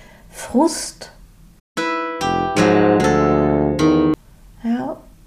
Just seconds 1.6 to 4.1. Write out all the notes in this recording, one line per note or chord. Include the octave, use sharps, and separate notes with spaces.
E4 B4
F1 G4
G#2 F3 F#3 G#3
D2 G#3 A4
E2 D#3